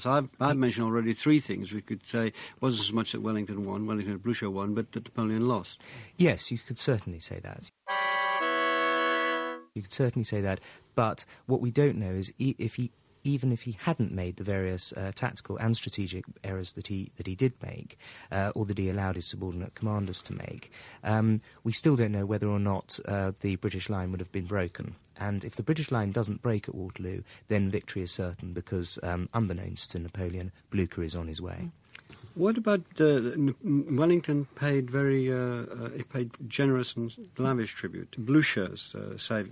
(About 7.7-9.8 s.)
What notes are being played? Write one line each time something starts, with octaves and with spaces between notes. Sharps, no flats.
C#5 D5 G5 B5
B3 E4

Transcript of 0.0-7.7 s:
So I've, I've mentioned already three things we could say It wasn't so much that Wellington won, Wellington and Blucher won, but that Napoleon lost. Yes, you could certainly say that.